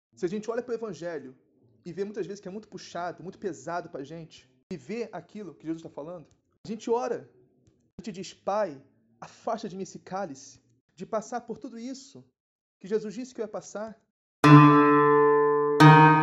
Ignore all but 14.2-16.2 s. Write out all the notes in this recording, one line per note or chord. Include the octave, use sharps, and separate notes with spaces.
D3
D#3